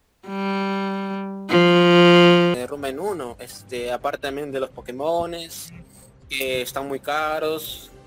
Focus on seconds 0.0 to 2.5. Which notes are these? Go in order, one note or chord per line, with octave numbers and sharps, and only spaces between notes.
G3
F3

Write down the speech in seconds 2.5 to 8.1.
derrumbe en uno, este, aparte también de los Pokémones, que están muy caros,